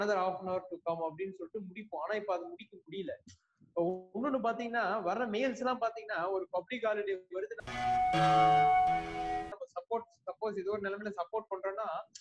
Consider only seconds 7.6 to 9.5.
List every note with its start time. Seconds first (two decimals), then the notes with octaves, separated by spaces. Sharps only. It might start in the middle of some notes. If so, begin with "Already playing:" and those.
7.67 A#2 F#5
8.13 A2 D#3 C#5
8.87 E2